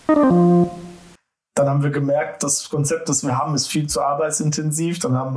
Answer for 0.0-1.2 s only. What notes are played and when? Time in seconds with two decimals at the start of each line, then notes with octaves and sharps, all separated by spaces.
0.09 D#4
0.16 D4
0.23 C4
0.31 F3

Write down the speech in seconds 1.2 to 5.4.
Dann haben wir gemerkt, das Konzept, das wir haben, ist viel zu arbeitsintensiv dann haben,